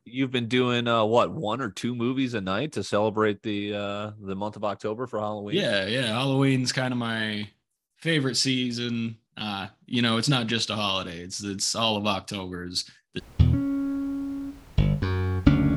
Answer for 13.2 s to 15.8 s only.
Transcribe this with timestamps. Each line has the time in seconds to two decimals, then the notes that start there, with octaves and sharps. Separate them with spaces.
13.39 E2 B2
13.53 C#4
14.78 G1
15.02 F#2
15.46 F#1 D2 C#4 D4